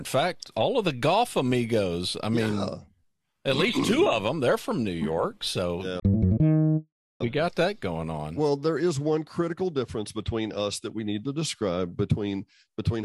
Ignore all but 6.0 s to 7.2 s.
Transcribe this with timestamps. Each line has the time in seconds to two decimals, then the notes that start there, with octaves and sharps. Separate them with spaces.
6.05 G2
6.13 A2
6.22 F#2
6.31 A2
6.40 D#3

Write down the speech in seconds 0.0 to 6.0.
In fact, all of the golf amigos. I mean, yeah. at least two of them. They're from New York, so yeah.